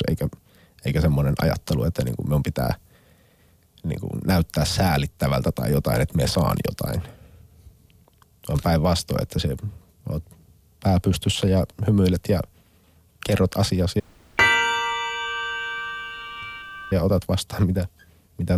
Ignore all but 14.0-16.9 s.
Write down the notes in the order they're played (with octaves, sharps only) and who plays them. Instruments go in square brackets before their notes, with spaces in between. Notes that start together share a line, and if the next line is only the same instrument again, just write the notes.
[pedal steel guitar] A#4 [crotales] D6 G6 F#7 [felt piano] B6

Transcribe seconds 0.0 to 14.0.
eikä, eikä semmoinen ajattelu, että niinku minun pitää niinku näyttää säälittävältä tai jotain, että me saan jotain. On päinvastoin, että se oot pää pystyssä ja hymyilet ja kerrot asiasi